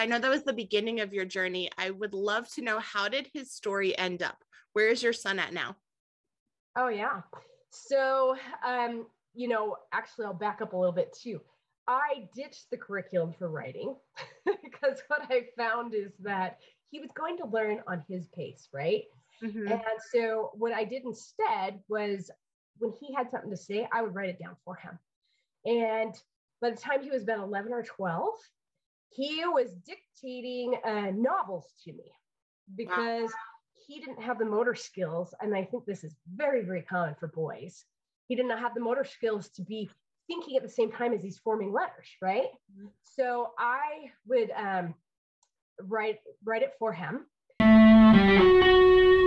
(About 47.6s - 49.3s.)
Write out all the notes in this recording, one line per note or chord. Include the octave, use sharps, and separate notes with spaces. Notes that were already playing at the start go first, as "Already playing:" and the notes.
Already playing: A3
G3
G4
F#4
F#4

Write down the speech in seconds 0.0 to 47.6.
I know that was the beginning of your journey. I would love to know how did his story end up? Where is your son at now? Oh yeah. So um, you know, actually I'll back up a little bit too. I ditched the curriculum for writing because what I found is that he was going to learn on his pace, right? Mm-hmm. And so what I did instead was when he had something to say, I would write it down for him. And by the time he was about 11 or 12, he was dictating uh, novels to me because wow. He didn't have the motor skills. And I think this is very, very common for boys. He did not have the motor skills to be thinking at the same time as he's forming letters, right? Mm-hmm. So I would um, write write it for him